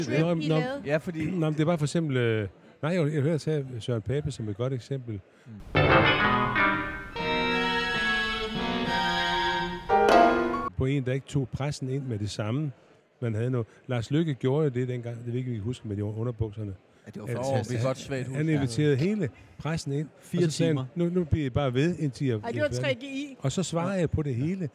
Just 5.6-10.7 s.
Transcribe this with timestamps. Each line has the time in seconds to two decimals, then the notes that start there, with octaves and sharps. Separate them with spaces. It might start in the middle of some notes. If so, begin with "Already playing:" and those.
5.75 G1 D2 A4 A5
5.89 C2 A2 E3 F3 G#3 C5
6.05 D4 F#5 G#5
6.20 B2 G#3
6.56 G3 D4 D#4
7.16 B2 F3 D#4 A#4 E6
7.49 F#5 G#6
7.95 A3
8.56 F#3 A#3 B3
8.86 F3 G5 A#5 G#6
9.89 G#3 G4 A#4
10.09 E3 F3 A#3 B3 F4
10.53 C#6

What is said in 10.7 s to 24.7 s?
på en, der ikke tog pressen ind med det samme. Man havde noget. Lars Lykke gjorde jo det dengang, det vil ikke vi kan huske med de underbukserne. Ja, det var Altså, Åh, fantastisk. vi er godt svagt hus. Han inviterede hele pressen ind. Fire og så sagde timer. Han, nu, nu bliver I bare ved, indtil jeg Ej, det var 3GI. Og så svarede jeg på det hele.